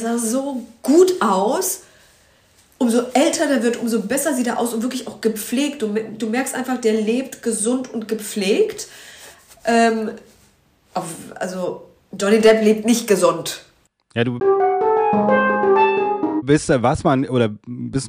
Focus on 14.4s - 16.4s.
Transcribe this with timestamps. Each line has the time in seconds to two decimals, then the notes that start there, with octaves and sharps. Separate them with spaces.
14.41 G4
14.60 F#5
14.81 A4
14.97 G#5
15.13 G#3
15.29 C5
15.50 G#4
15.63 G4
15.76 A5
15.97 G#4
16.23 D#4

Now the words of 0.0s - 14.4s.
sah so gut aus. Umso älter der wird, umso besser sieht er aus und wirklich auch gepflegt. Du, du merkst einfach, der lebt gesund und gepflegt. Ähm, auf, also Johnny Depp lebt nicht gesund. Ja, du